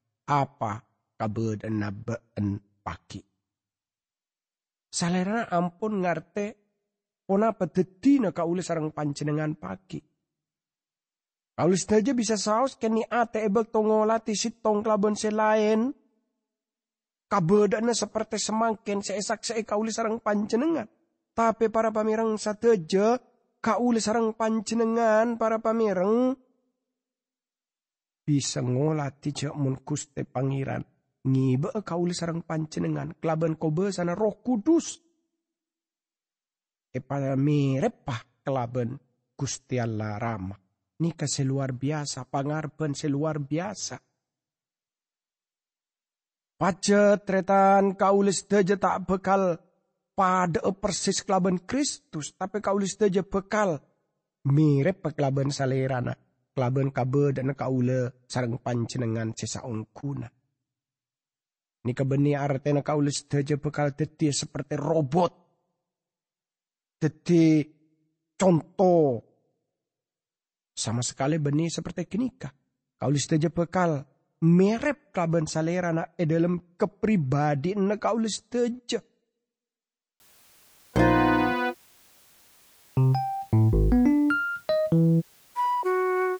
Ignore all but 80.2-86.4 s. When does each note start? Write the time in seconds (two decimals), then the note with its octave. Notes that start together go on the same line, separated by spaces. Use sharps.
80.96 A#1 B3 D#4 F4 B4 C5
82.97 C3
83.15 G5
83.53 A2
83.73 G#1
83.92 B3
84.06 D4
84.30 F6
84.69 D#5
84.92 E3
85.56 B5
85.84 F#4